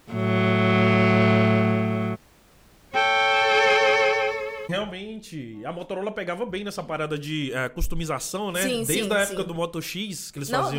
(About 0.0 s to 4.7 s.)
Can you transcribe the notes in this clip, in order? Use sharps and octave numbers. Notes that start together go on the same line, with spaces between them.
A2 F#3
A4 C#5 G5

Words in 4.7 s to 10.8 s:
Realmente, a Motorola pegava bem nessa parada de eh, customização, né? Sim, Desde sim, a época sim. do Moto X que eles Não, faziam.